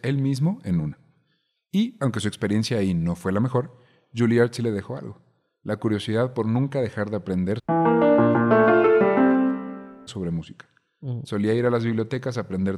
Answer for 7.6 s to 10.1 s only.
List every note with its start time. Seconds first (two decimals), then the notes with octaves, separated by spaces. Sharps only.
7.69 E3
7.85 A#3
8.02 D4
8.18 A#2
8.35 A#2
8.51 A3
8.68 F4
8.84 A4
9.01 G3
9.17 C4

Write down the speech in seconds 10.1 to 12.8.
sobre música. Mm. Solía ir a las bibliotecas a aprender